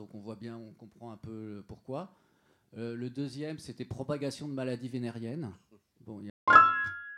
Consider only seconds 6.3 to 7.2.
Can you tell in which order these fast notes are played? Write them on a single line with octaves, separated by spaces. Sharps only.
C6 F6 G#6 E6